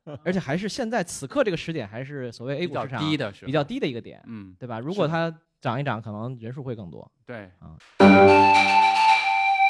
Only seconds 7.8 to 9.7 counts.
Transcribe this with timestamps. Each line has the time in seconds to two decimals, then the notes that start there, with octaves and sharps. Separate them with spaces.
8.00 G2 G3 G5
8.27 A5
8.54 G5
8.67 A5
8.81 G5
8.94 A5
9.08 G5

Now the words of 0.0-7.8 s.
而且还是现在此刻这个时点，还是所谓 A 比较股市场低的比较低的一个点，嗯，对吧？如果它涨一涨，可能人数会更多对，啊。